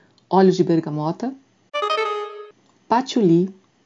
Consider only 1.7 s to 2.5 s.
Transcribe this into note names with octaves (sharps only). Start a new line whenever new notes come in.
D5
G#4
D#5
A4
G#4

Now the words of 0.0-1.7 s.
óleo de bergamota,